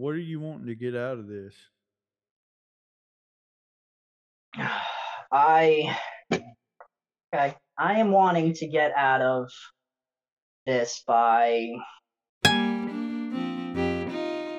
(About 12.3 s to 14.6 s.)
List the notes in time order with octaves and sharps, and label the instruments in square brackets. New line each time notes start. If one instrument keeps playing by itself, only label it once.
[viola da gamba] G3 A#3 [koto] G#5
[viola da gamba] A#3 D4
F3 C4
F2 G4
D#4 F4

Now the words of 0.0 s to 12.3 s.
What are you wanting to get out of this? I okay. I am wanting to get out of this by.